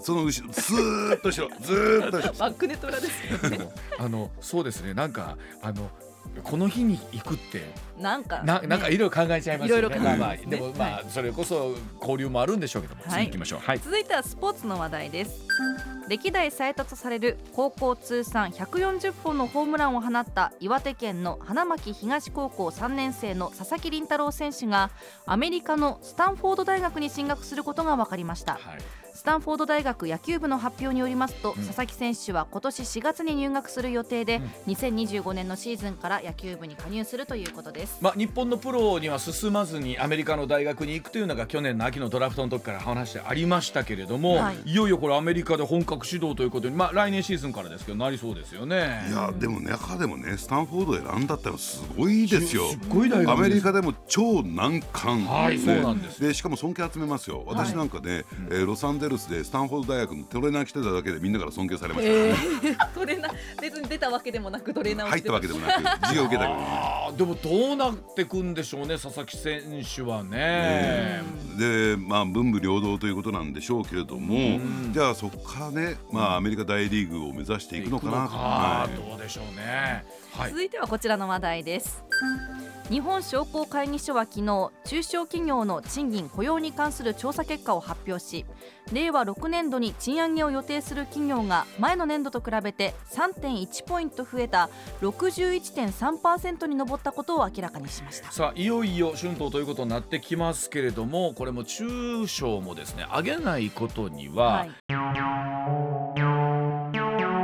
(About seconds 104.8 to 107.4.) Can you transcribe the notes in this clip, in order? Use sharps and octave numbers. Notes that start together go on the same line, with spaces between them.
C#3
C#3
D3
C#3
D3
A3
F#3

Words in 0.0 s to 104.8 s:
その後ろずーっと後ろずーっと後ろ。バックネット裏ですよね。あのそうですね。なんかあのこの日に行くってなんかななんかいろいろ考えちゃいますよね。いろいろ考えますねでもまあそれこそ交流もあるんでしょうけども、はい次行きましょう。はい。続いてはスポーツの話題です 歴代最多とされる高校通算140本のホームランを放った岩手県の花巻東高校3年生の佐々木麟太郎選手が アメリカのスタンフォード大学に進学することが分かりましたはい。スタンフォード大学野球部の発表によりますと、ん。佐々木選手は今年4月に入学する予定で、2025年のシーズンから野球部に加入するということです。まあ日本のプロには進まずにアメリカの大学に行くというのが去年の秋のドラフトの時から話ありましたけれども、はい。い、よいよこれアメリカで本格指導ということにまあ来年シーズンからですけどなりそうですよね。いやでも中でもねスタンフォードを選んだってすごいですよ。すっごい大学アメリカでも超難関、はいそうなんです。でしかも尊敬集めますよ。私なんかね、えーロサンゼルスでスタンフォード大学のトレーナー来てただけでみんなから尊敬されました、えー、 トレーナー別に出たわけでもなくトレーナーを入ったわけでもなく。授業受けたけどねでもどうなってくんでしょうね佐々木選手はね。でまあ文武両道ということなんでしょうけれども、じゃあそこからね、まあ、アメリカ大リーグを目指していくのかなと、はい。どうでしょうね。はい。続いてはこちらの話題です日本商工会議所は昨日中小企業の賃金雇用に関する調査結果を発表し 令和6年度に賃上げを予定する企業が前の年度と比べて3.1ポイント増えた 61.3%に上ったことを明らかにしました。さあいよいよ春闘ということになってきますけれどもこれも中小もですね上げないことには、はい。